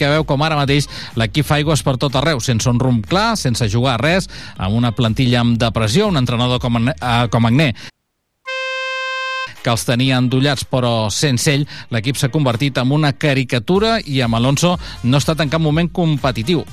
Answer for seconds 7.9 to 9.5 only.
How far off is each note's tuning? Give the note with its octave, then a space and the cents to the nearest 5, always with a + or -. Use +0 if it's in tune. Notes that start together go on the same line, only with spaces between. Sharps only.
C5 +0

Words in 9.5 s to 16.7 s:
que els tenia endollats però sense ell, l'equip s'ha convertit en una caricatura Ventura i amb Alonso no ha estat en cap moment competitiu.